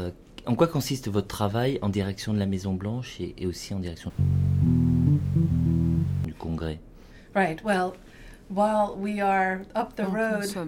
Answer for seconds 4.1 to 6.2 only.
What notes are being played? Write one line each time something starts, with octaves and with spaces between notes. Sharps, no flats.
F#1
E2 B2
F#1 D3
E3
E2 B2
E3
F#1